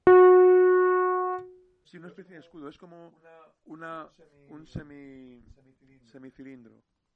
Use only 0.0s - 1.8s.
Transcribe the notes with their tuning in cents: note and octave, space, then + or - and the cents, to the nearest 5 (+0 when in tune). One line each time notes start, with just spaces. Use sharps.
F#4 -20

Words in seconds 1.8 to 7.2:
Sí, una especie de escudo. Es como una, un semi, semicilindro